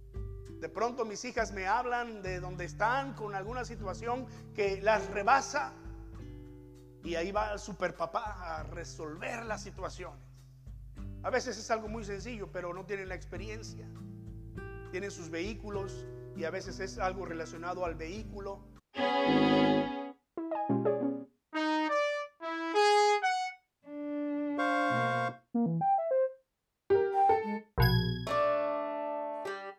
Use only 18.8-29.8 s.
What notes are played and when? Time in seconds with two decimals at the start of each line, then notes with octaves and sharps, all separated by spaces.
18.96 B3 C#4 G#4
19.27 G#1
20.37 E4
20.51 D#5 G#5
20.69 B2 G#3 C#4 F4 G4
20.85 G#4 C#5 D5
21.01 B3 C#4
21.54 D#4
21.88 D5
22.42 E4
22.74 G#4
23.23 F#5
23.87 D4
24.58 C5 F5 C#6
24.90 B2 A#3
25.54 A#3
25.66 E3
25.81 G5
25.98 E5
26.11 C5
26.90 G4 A#4
27.14 G5
27.29 A4
27.44 G#3
27.78 A#1 B2 G#6
28.27 A3 D4 D5
29.45 G3 G4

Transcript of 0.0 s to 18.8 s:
De pronto mis hijas me hablan de donde están con alguna situación que las rebasa. Y ahí va el superpapá a resolver las situaciones. A veces es algo muy sencillo, pero no tienen la experiencia. Tienen sus vehículos y a veces es algo relacionado al vehículo,